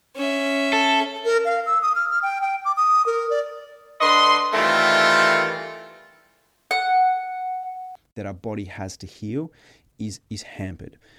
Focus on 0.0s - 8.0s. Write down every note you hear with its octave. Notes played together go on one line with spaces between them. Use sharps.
C#4 E5
A4
A#4
F5
E6
D#6
F6
F6
G5
G5
D6
D#6
A#4
D5
D3 D4 B4 D#5 C6
D#3 E3 G3 A3 C4 F4
F#5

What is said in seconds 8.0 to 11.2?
that our body has to heal is, is hampered.